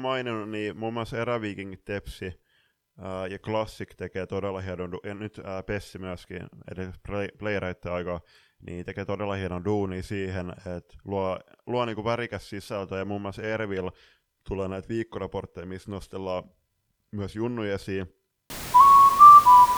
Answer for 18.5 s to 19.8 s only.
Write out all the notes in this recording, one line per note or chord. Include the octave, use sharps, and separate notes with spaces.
B5
C#6
D6
B5